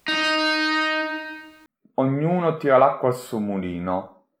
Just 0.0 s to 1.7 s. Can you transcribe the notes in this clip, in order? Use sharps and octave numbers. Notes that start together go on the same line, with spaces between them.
D#4